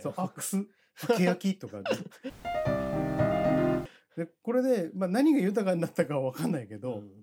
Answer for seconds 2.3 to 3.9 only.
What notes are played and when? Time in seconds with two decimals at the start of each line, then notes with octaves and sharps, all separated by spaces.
2.45 F5
2.54 D#5
2.65 C2 D5
2.93 C3 D#3
3.18 C2 D#5
3.31 F5
3.44 C3 D#3 D#5
3.57 F4